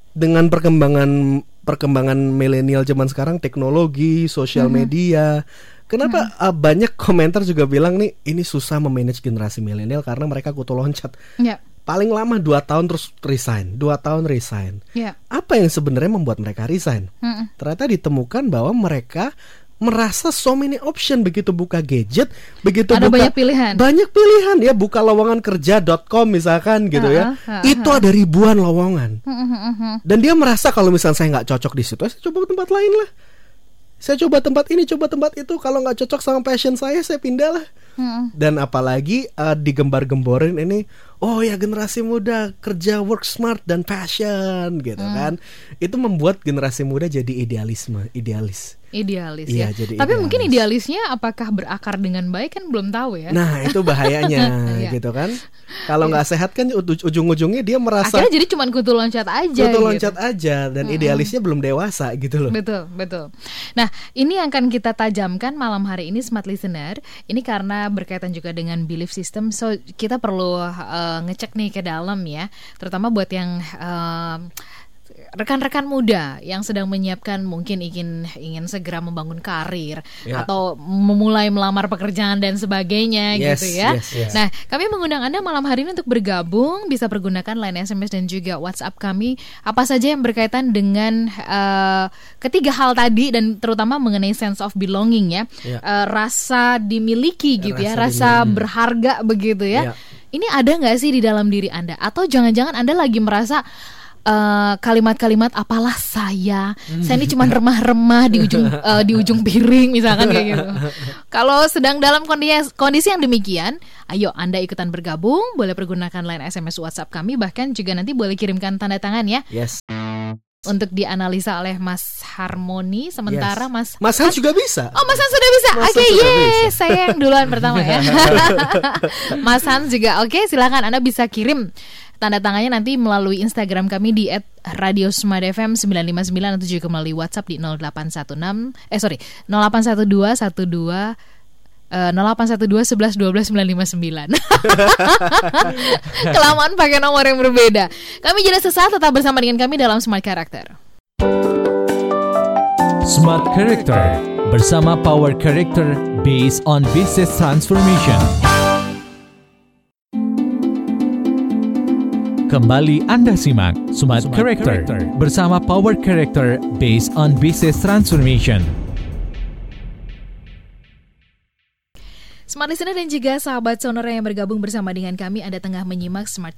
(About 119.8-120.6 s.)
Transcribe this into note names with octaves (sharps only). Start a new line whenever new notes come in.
A2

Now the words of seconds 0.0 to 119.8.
dengan perkembangan perkembangan milenial zaman sekarang teknologi sosial media kenapa uh, banyak komentar juga bilang nih ini susah memanage generasi milenial karena mereka kutu loncat Ya. paling lama dua tahun terus resign dua tahun resign Ya. apa yang sebenarnya membuat mereka resign Mm-mm. ternyata ditemukan bahwa mereka merasa so many option begitu buka gadget begitu Ada buka banyak pilihan. banyak pilihan ya buka lowongan kerja.com misalkan gitu ya Ha-ha, ha-ha. itu ada ribuan lowongan Mm-mm. dan dia merasa kalau misalnya saya nggak cocok di situ, saya coba tempat lain lah. Saya coba tempat ini, coba tempat itu. Kalau nggak cocok sama passion saya, saya pindah lah. Dan apalagi eh, digembar-gemborin ini, oh ya generasi muda kerja work smart dan passion gitu Hmm. kan. Itu membuat generasi muda jadi idealisme, idealis. Idealis Iya, ya. jadi Tapi idealis. mungkin idealisnya apakah berakar dengan baik kan belum tahu ya. Nah itu bahayanya Iya. gitu kan. Kalau nggak sehat kan uj- ujung-ujungnya dia merasa Akhirnya jadi cuma kutu loncat aja betul gitu. loncat aja dan idealisnya belum dewasa gitu loh. Betul, betul. Nah, ini yang akan kita tajamkan malam hari ini smart listener. Ini karena berkaitan juga dengan belief system. So, kita perlu uh, ngecek nih ke dalam ya, terutama buat yang um, rekan-rekan muda yang sedang menyiapkan mungkin ingin ingin segera membangun karir Ya. atau memulai melamar pekerjaan dan sebagainya Yes, gitu ya. yes, yes. Nah, kami mengundang Anda malam hari ini untuk bergabung, bisa pergunakan line SMS dan juga WhatsApp kami apa saja yang berkaitan dengan eh, ketiga hal tadi dan terutama mengenai sense of belonging ya. Ya. Eh, rasa dimiliki gitu ya, Rasa rasa berharga begitu ya. Ya. Ini ada nggak sih di dalam diri Anda atau jangan-jangan Anda lagi merasa eh, kalimat-kalimat apalah saya. Saya ini cuma remah-remah di ujung eh, di ujung piring misalkan kayak gitu. Kalau sedang dalam kondisi kondisi yang demikian, ayo Anda ikutan bergabung, boleh pergunakan line SMS WhatsApp kami bahkan juga nanti boleh kirimkan tanda tangan ya Yes.